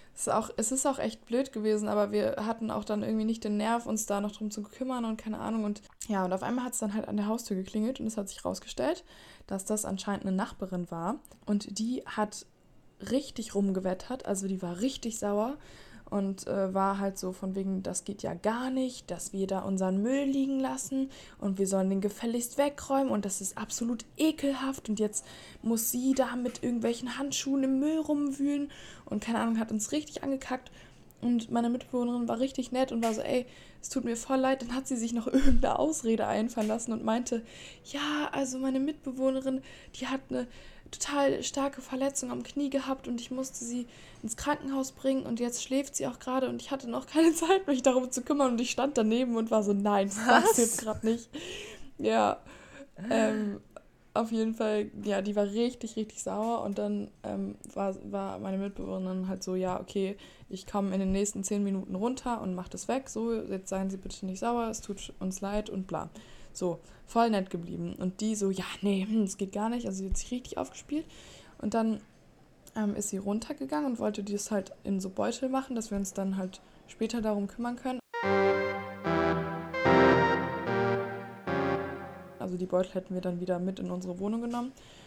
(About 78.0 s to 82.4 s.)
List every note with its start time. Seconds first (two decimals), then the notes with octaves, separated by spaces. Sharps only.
78.14 A#4
78.23 G2 G3 C5
79.04 E2 E3 G3
79.73 C5
79.85 F2 C3 E3 G3 A#4
80.66 A#2 G3
81.47 F2 C#3 G3